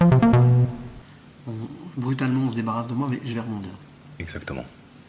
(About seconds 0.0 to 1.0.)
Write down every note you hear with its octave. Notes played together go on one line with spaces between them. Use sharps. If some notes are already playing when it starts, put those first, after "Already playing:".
F3
C3
A#3
B2